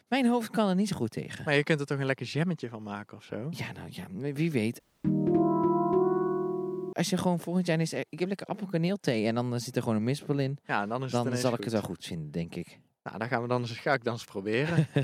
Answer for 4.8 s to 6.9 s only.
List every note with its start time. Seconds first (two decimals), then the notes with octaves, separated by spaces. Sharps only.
5.05 D#3 G3 A#3 D#4
5.27 F4
5.35 E4
5.63 F4
5.93 F#4